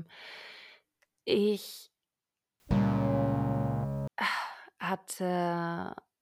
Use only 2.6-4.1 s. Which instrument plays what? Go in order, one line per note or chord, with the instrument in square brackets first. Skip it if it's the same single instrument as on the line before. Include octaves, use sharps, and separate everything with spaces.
[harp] C#2 [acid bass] A#2 [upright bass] G3 [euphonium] C#4